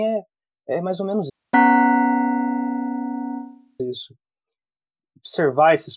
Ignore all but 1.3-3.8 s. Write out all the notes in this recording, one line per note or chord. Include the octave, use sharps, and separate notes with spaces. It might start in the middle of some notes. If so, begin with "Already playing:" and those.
B3 C#4 F#5 A#5 F#6 B6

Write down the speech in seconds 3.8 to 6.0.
isso. Observar esses